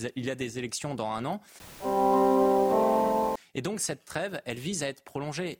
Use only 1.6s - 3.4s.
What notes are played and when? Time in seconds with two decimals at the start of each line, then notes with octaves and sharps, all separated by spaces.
1.84 G3 C4
2.13 C4
2.42 D#4
2.71 D#3 A3
2.99 G3